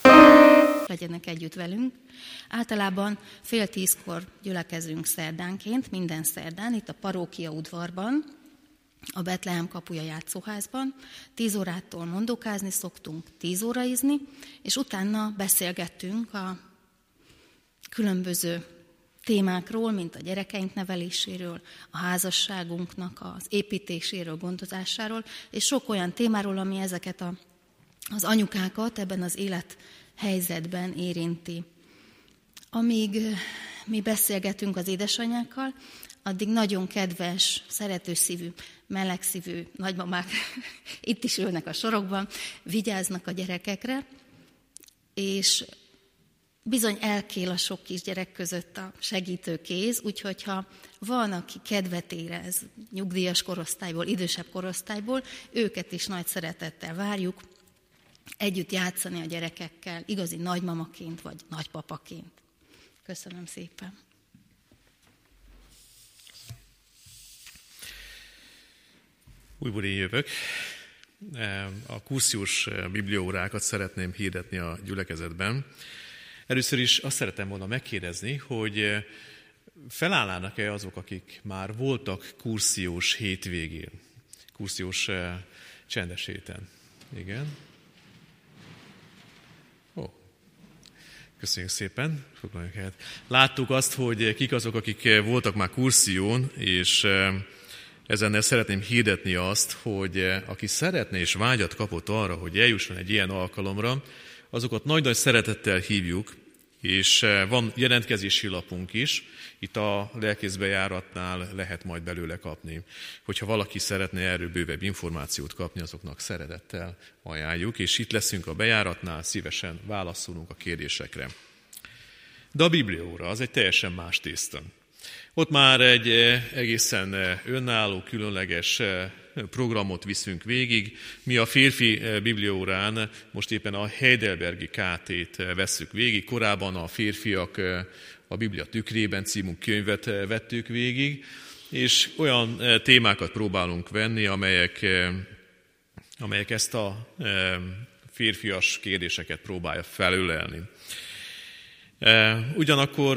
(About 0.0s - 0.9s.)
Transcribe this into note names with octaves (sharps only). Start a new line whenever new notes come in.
C4 D4 D#4 D#5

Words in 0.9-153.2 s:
legyenek együtt velünk. Általában fél tízkor gyülekezünk szerdánként, minden szerdán, itt a parókia udvarban, a Betlehem kapuja játszóházban. Tíz órától mondokázni szoktunk, tíz óraizni, és utána beszélgettünk a különböző témákról, mint a gyerekeink neveléséről, a házasságunknak az építéséről, gondozásáról, és sok olyan témáról, ami ezeket a, az anyukákat ebben az élethelyzetben érinti. Amíg mi beszélgetünk az édesanyákkal, addig nagyon kedves, szeretőszívű, melegszívű nagymamák itt is ülnek a sorokban, vigyáznak a gyerekekre, és bizony elkél a sok kisgyerek között a segítő kéz, úgyhogy ha van, aki kedvet érez nyugdíjas korosztályból, idősebb korosztályból, őket is nagy szeretettel várjuk, együtt játszani a gyerekekkel, igazi nagymamaként vagy nagypapaként. Köszönöm szépen! Újból jövök. A kurszius bibliórákat szeretném hirdetni a gyülekezetben. Először is azt szeretem volna megkérdezni, hogy felállnának-e azok, akik már voltak kursziós hétvégén, kursziós csendes héten? Igen. Ó, köszönjük szépen, foglaljunk helyet. Láttuk azt, hogy kik azok, akik voltak már kurszión, és Ezennel szeretném hirdetni azt, hogy eh, aki szeretne és vágyat kapott arra, hogy eljusson egy ilyen alkalomra, azokat nagy-nagy szeretettel hívjuk, és eh, van jelentkezési lapunk is, itt a lelkészbejáratnál lehet majd belőle kapni. Hogyha valaki szeretne erről bővebb információt kapni, azoknak szeretettel ajánljuk, és itt leszünk a bejáratnál, szívesen válaszolunk a kérdésekre. De a Biblióra az egy teljesen más tészta. Ott már egy eh, egészen eh, önálló, különleges programot viszünk végig. Mi a férfi bibliórán most éppen a Heidelbergi KT-t vesszük végig. Korábban a férfiak a Biblia tükrében című könyvet vettük végig, és olyan témákat próbálunk venni, amelyek, amelyek ezt a férfias kérdéseket próbálja felülelni. E, ugyanakkor